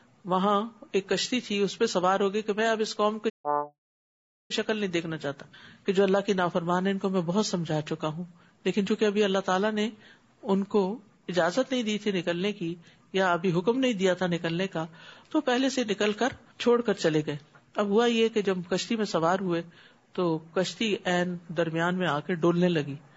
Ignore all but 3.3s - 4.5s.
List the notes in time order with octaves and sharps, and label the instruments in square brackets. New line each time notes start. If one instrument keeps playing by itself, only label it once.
[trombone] D3